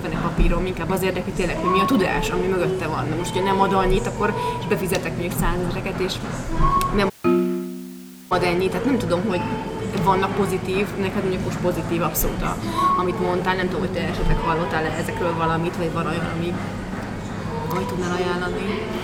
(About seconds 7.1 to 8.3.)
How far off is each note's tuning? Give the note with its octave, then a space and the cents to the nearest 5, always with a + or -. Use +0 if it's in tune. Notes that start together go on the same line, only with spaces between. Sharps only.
F#3 +5 B3 +40 F4 +0